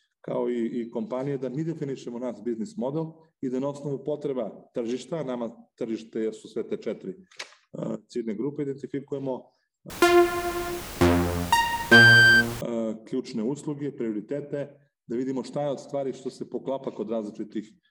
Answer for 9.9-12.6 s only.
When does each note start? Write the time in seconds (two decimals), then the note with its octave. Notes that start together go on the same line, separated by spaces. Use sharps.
10.02 F4
11.01 F2
11.52 A#5
11.91 A#2 G6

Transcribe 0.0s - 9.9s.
kao i, i kompanije, da mi definišemo naš biznis model i da na osnovu potreba tržišta, nama tržište su sve te četiri uh, ciljne grupe, identifikujemo uh,